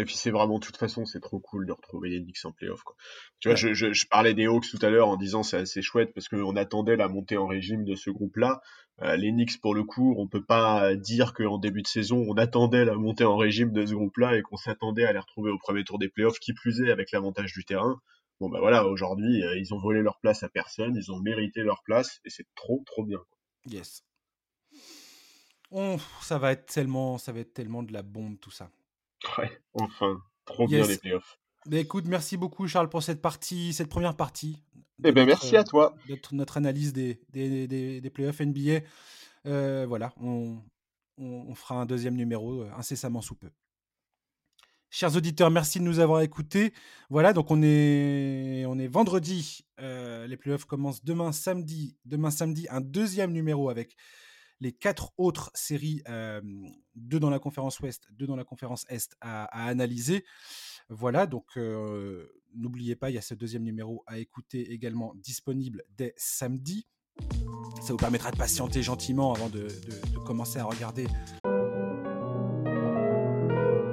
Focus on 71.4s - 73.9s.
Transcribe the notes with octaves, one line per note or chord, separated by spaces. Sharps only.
G3 B4
A#2
G3
C#4
G3 C#5
B2
G3
D#3
A#3 D#5
C#5
A#2 D#5
G#3 E5
B2
G#3
E3
A#4
G#3 B4
A#2